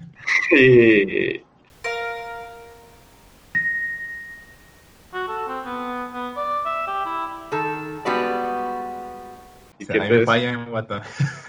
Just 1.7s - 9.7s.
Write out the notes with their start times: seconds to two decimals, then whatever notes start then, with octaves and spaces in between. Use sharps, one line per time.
1.84 A#4 F5
3.55 A#6
5.14 F#4
5.28 A4
5.48 C4
5.65 B3
6.13 B3
6.36 D5
6.65 E5
6.87 G4
7.05 E4
7.52 D#3 A4
8.05 G3 G#3 B3 F#4 B4 D5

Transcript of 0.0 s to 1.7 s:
Y, y